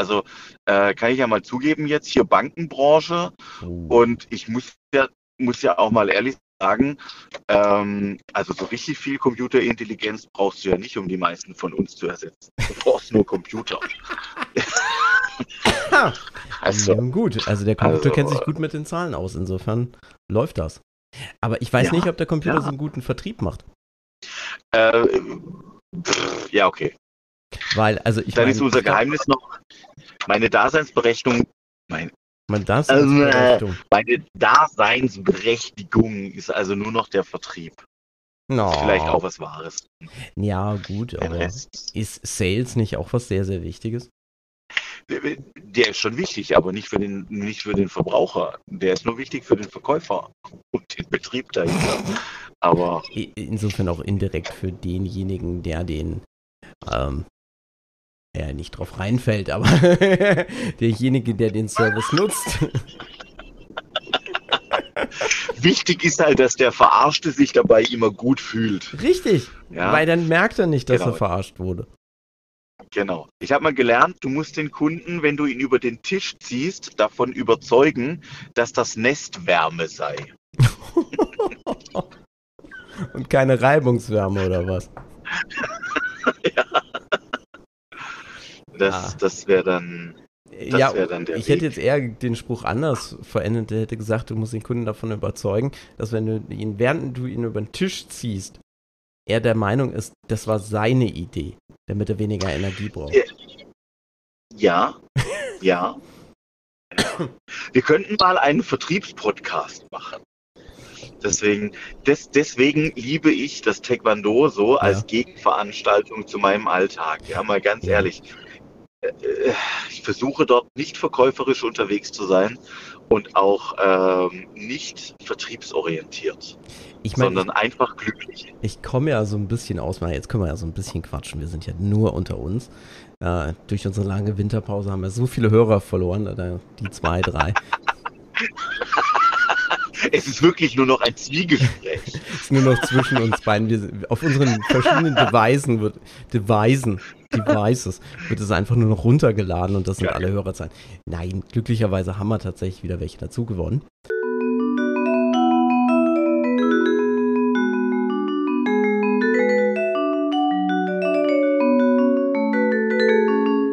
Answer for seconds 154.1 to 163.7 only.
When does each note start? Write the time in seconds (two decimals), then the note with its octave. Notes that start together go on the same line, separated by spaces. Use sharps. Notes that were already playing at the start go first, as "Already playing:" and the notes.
Already playing: F#4 A4
154.23 B3
154.41 B3
154.60 D4
154.77 F#4 D5
154.96 B3
155.06 E5
155.14 B3
155.33 E4 F#5
155.51 B3
155.70 B3
155.88 E4 E5
156.06 E4
156.16 D5
156.26 B3
156.44 B3 B4
156.58 E4 G#4
156.71 F#4
156.81 B3
156.86 G#4
156.99 B3
157.18 B3
157.36 B3
157.55 G#3 F#4
157.73 B3
157.92 G#3
158.10 D4
158.28 D4
158.47 B3
158.66 G#3 G#4
158.84 G#3
159.03 B3
159.21 F#4 A4
159.34 G#3 B4
159.49 B4
159.58 F#4
159.76 F#4 E5
159.95 D4
160.13 D4
160.32 D4 F#5
160.51 F#3
160.69 F#4
160.87 F#4 D5
161.02 D4 E5
161.14 D5
161.24 D4 C#5
161.43 F#4
161.61 B3
161.80 F#4
161.98 C#4
162.17 C#4
162.35 A3
162.53 F#4 B4
162.72 A3 A4
162.90 F#4 B4
163.00 A4
163.09 A3 G#4
163.28 C#4
163.46 C#4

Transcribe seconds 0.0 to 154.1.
Also äh, kann ich ja mal zugeben jetzt hier Bankenbranche Oh. und ich muss ja, muss ja auch mal ehrlich sagen, ähm, also so richtig viel Computerintelligenz brauchst du ja nicht, um die meisten von uns zu ersetzen. Du brauchst nur Computer. Also, Ja, gut, also der Computer Also, kennt sich gut mit den Zahlen aus, insofern läuft das. Aber ich weiß Ja, nicht, ob der Computer ja. so einen guten Vertrieb macht. äh, pff, ja, okay. Weil, also ich Dann meine, ist unser Geheimnis noch meine Daseinsberechnung, mein, das Also, äh, Berechtigung. meine Daseinsberechtigung ist also nur noch der Vertrieb. No. Vielleicht auch was Wahres. Ja, gut, aber ist Sales nicht auch was sehr, sehr Wichtiges? Der ist schon wichtig, aber nicht für den, nicht für den Verbraucher. Der ist nur wichtig für den Verkäufer und den Betrieb dahinter. Aber Insofern auch indirekt für denjenigen, der den, ähm, ja, nicht drauf reinfällt, aber derjenige, der den Service nutzt. wichtig ist halt, dass der Verarschte sich dabei immer gut fühlt. Richtig, Ja, weil dann merkt er nicht, dass Genau. er verarscht wurde. Genau. Ich habe mal gelernt, du musst den Kunden, wenn du ihn über den Tisch ziehst, davon überzeugen, dass das Nest Wärme sei. Und keine Reibungswärme oder was? Das, Ah. das wäre dann. Das ja, wär dann der ich hätte Weg. jetzt eher den Spruch anders verändert. Der hätte gesagt, du musst den Kunden davon überzeugen, dass wenn du ihn, während du ihn über den Tisch ziehst, er der Meinung ist, das war seine Idee, damit er weniger Energie braucht. Ja, ja. Wir könnten mal einen Vertriebspodcast machen. Deswegen, des, deswegen liebe ich das Taekwondo so als Ja. Gegenveranstaltung zu meinem Alltag. Ja, mal ganz Ja. ehrlich. Äh, äh, Ich versuche dort nicht verkäuferisch unterwegs zu sein und auch ähm, nicht vertriebsorientiert, Ich meine, sondern einfach glücklich. ich komme ja so ein bisschen aus, jetzt können wir ja so ein bisschen quatschen, wir sind ja nur unter uns. Äh, durch unsere lange Winterpause haben wir so viele Hörer verloren, die zwei, drei. Es ist wirklich nur noch ein Zwiegespräch. ist nur noch zwischen uns beiden. Wir, auf unseren verschiedenen Devisen wird, Devisen, Devices, wird es einfach nur noch runtergeladen und das sind Geil. alle Hörerzahlen. Nein, glücklicherweise haben wir tatsächlich wieder welche dazu gewonnen.